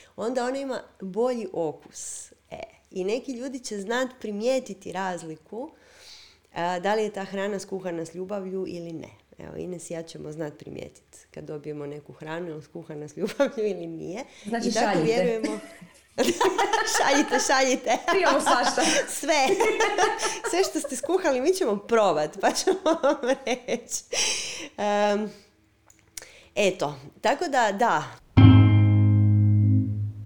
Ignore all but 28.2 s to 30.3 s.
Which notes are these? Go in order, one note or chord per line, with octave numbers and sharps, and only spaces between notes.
G#2 C4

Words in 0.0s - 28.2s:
Onda ona ima bolji okus. E, I neki ljudi će znati primijetiti razliku da li je ta hrana skuhana s ljubavlju ili ne. Evo, Ines i ja ćemo znati primijetiti kad dobijemo neku hranu, ili skuhana s ljubavlju ili nije. Znači, I tako vjerujemo... šaljite, šaljite. Prijemo svašta. Sve. Sve što ste skuhali mi ćemo probat, pa ćemo vam reći. eto, tako da, da,